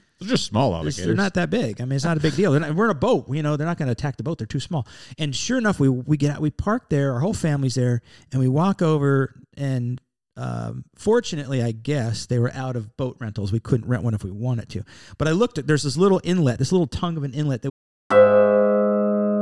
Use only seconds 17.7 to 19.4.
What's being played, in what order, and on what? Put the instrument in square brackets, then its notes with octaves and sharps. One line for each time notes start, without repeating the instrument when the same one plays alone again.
[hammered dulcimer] G#2 E5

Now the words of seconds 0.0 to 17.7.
They're just small alligators. They're not that big. I mean, it's not a big deal. Not, we're in a boat. You know, they're not going to attack the boat. They're too small. And sure enough, we we get out, we park there. Our whole family's there, and we walk over. And um, fortunately, I guess they were out of boat rentals. We couldn't rent one if we wanted to. But I looked at there's this little inlet, this little tongue of an inlet that